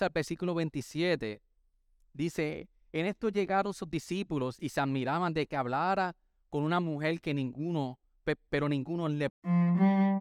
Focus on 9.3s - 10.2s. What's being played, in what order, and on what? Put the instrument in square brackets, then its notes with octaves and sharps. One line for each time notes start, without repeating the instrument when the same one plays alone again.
[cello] F3
G3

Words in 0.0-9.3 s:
al versículo 27, Dice, en esto llegaron sus discípulos y se admiraban de que hablara con una mujer que ninguno, pero ninguno le